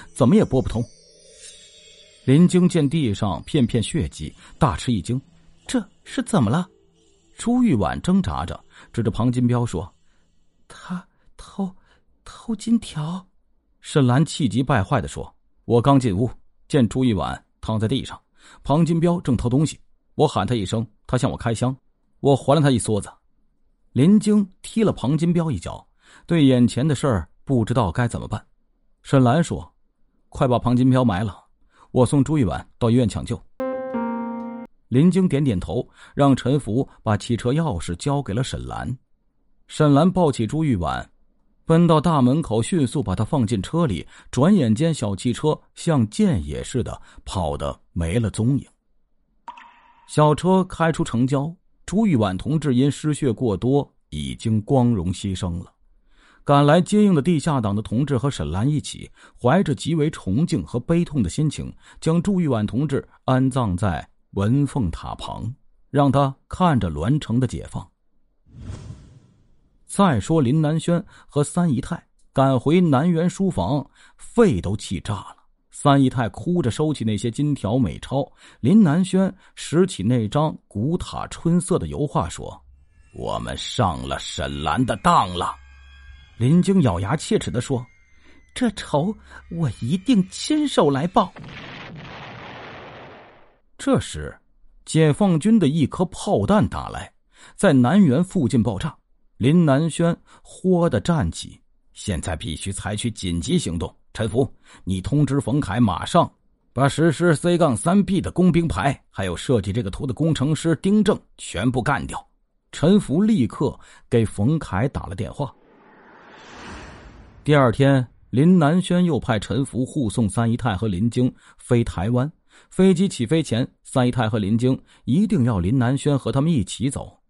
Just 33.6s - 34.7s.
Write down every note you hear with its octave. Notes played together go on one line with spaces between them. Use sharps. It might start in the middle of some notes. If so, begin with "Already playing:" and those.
Already playing: C4
C4
A#3